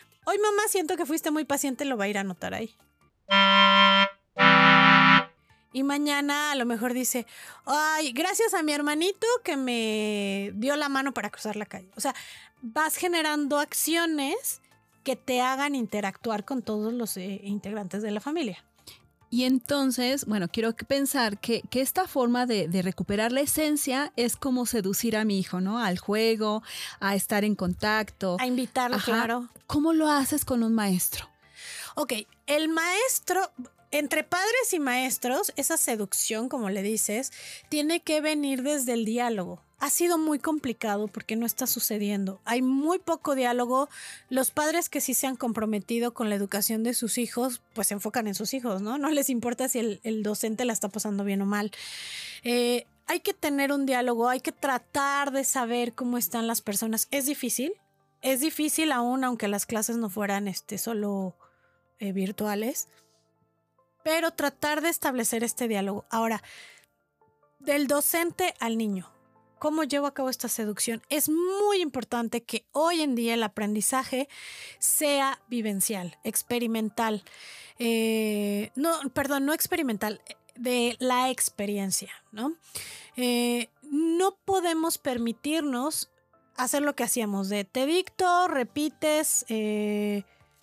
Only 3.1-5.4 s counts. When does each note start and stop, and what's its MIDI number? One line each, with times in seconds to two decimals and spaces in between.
3.30 4.03 55
3.30 4.03 84
4.38 5.17 52
4.38 5.17 55
4.38 5.17 60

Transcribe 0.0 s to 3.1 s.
hoy mamá siento que fuiste muy paciente, lo va a ir a anotar ahí.